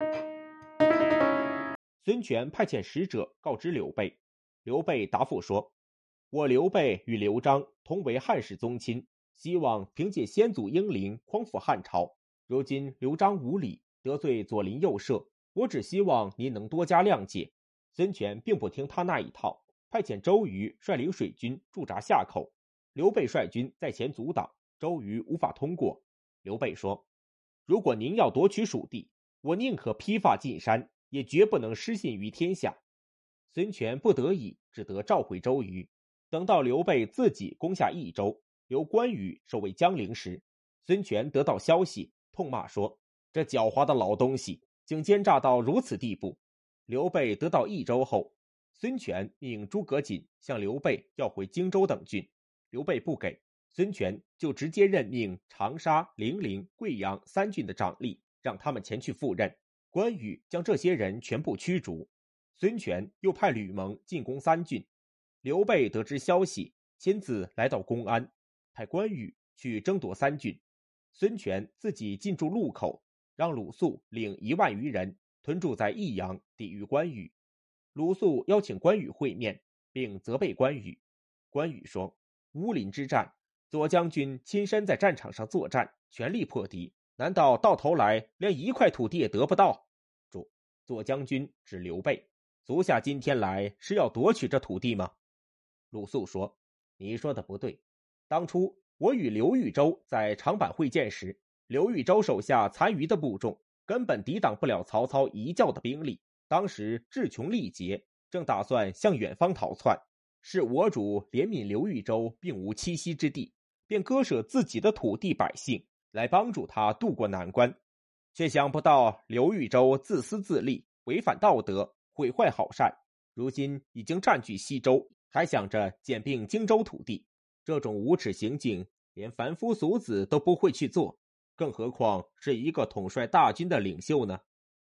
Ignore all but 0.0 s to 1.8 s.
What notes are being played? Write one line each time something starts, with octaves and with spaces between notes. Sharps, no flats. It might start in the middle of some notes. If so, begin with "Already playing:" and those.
D#4
D#4
E4
D#4
D#4
C#4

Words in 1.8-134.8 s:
孙权派遣使者告知刘备，刘备答复说：“我刘备与刘璋同为汉室宗亲，希望凭借先祖英灵匡扶汉朝。如今刘璋无礼，得罪左邻右舍。”我只希望您能多加谅解。孙权并不听他那一套，派遣周瑜率领水军驻扎夏口。刘备率军在前阻挡，周瑜无法通过。刘备说：“如果您要夺取蜀地，我宁可披发进山，也绝不能失信于天下。”孙权不得已，只得召回周瑜。等到刘备自己攻下益州，由关羽守卫江陵时，孙权得到消息，痛骂说：“这狡猾的老东西，竟奸诈到如此地步！”刘备得到益州后，孙权命诸葛瑾向刘备要回荆州等郡，刘备不给，孙权就直接任命长沙、零陵、贵阳三郡的长吏，让他们前去赴任。关羽将这些人全部驱逐。孙权又派吕蒙进攻三郡。刘备得知消息，亲自来到公安，派关羽去争夺三郡。孙权自己进驻路口，让鲁肃领一万余人屯驻在益阳，抵御关羽。鲁肃邀请关羽会面，并责备关羽。关羽说：“乌林之战，左将军亲身在战场上作战，全力破敌，难道到头来连一块土地也得不到？”主左将军指刘备，足下今天来是要夺取这土地吗？鲁肃说：“你说的不对。当初我与刘豫州在长坂会见时，刘豫州手下残余的部众根本抵挡不了曹操一教的兵力。当时志穷力竭，正打算向远方逃窜。是我主怜悯刘豫州并无栖息之地，便割舍自己的土地百姓来帮助他渡过难关。却想不到刘豫州自私自利，违反道德，毁坏好善，如今已经占据西周。”还想着兼并荆州土地，这种无耻行径，连凡夫俗子都不会去做，更何况是一个统帅大军的领袖呢？